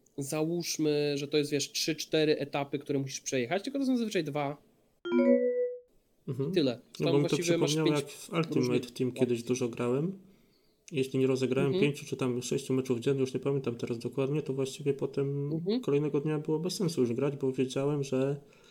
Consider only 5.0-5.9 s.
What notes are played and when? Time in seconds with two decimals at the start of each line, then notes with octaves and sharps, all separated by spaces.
5.05 F4
5.12 B3
5.19 C#5
5.25 B4